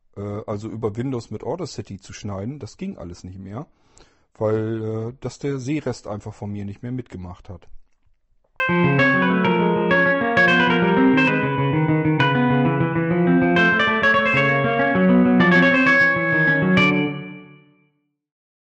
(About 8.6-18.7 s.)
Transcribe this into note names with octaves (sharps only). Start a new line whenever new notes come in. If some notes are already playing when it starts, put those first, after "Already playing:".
Already playing: C5
F3
C#3
C4 C#5
F#3
B4
A3
F3 A#4
G#3
F3
C#4 C#5
C#4
A#3
F3 C#5
B3 C5
B4
F3 A#4
G3
C4
D#3 C5
G#3 B4
C#3
C#3
D#3
D#3
D#3
C#3 B4
B3
C#3
E3
E3
E3
F3
C4
F3
A3 C5
A3
D5
A3
A3 C#5
A3 C#5
C5
C#3 C#5
A#3
A#3
C#4
F#3
B3
F#3
F3 D5
C#5
C4
C#5
C4 C5
E3 C#5
E3
E3
D#3
C#4
F#3
D3 D5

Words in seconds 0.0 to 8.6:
äh, also über Windows mit Audacity zu schneiden, das ging alles nicht mehr, weil äh, das der Sehrest einfach von mir nicht mehr mitgemacht hat.